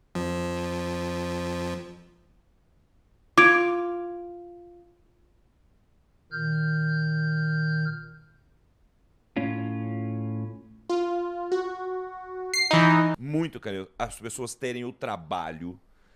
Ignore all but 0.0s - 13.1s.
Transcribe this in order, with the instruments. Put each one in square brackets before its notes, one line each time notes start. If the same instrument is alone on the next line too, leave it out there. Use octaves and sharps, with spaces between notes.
[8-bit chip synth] F2 F3
[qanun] F4 [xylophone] D6 G#6 D7
[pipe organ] A#2 D#3 F6 G6
[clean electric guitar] A2 C#4 F4
[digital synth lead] F4
F#4
[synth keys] C7
E3 D#4